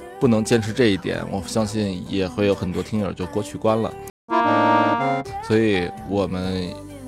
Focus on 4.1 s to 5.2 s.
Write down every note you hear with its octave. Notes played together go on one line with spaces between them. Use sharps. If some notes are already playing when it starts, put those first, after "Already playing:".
A#3 E4 F4
A2 D4 D#4
C#3 C4 F5